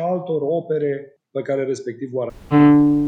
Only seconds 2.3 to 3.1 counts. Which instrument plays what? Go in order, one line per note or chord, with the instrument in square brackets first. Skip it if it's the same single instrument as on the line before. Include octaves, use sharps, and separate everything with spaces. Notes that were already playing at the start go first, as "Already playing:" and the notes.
[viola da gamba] D3